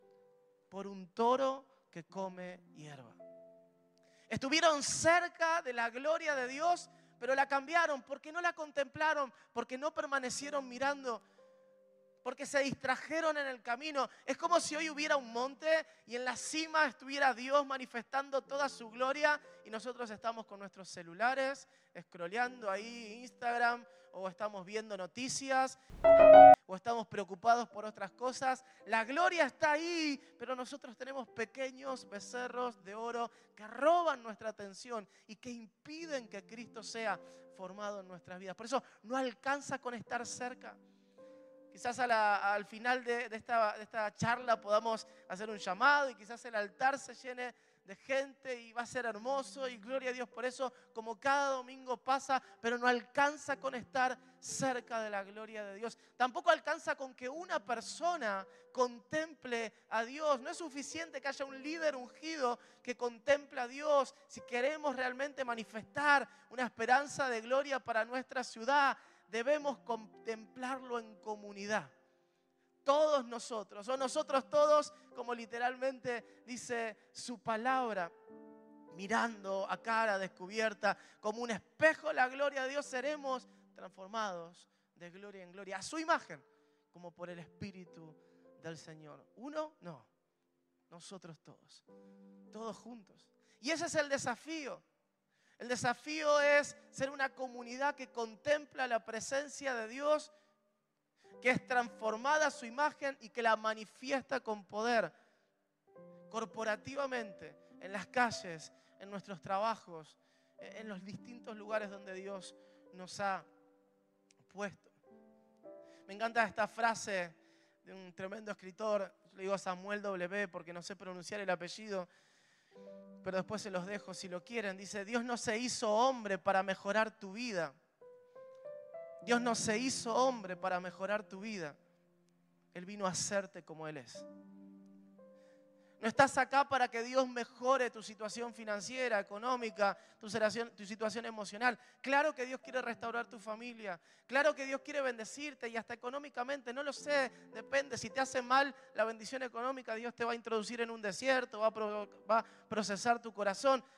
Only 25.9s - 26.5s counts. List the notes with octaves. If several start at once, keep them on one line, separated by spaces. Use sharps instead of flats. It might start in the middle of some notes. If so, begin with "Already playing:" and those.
E5
D#5
F#5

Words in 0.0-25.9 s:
por un toro que come hierba. Estuvieron cerca de la gloria de Dios, pero la cambiaron porque no la contemplaron, porque no permanecieron mirando porque se distrajeron en el camino. Es como si hoy hubiera un monte y en la cima estuviera Dios manifestando toda su gloria y nosotros estamos con nuestros celulares, scrolleando ahí Instagram o estamos viendo noticias